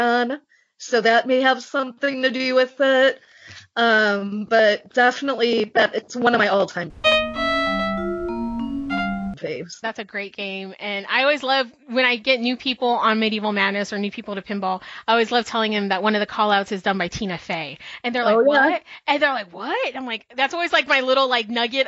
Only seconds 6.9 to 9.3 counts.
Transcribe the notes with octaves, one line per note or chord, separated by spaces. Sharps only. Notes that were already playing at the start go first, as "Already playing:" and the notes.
A#3 D#5
C#4 E5
G3
F4
A#3
C#4
G3 F5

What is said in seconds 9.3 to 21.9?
faves. That's a great game, and I always love when I get new people on Medieval Madness or new people to pinball. I always love telling them that one of the callouts is done by Tina Fey, and they're like, oh, yeah? "What?" And they're like, "What?" I'm like, "That's always like my little like nugget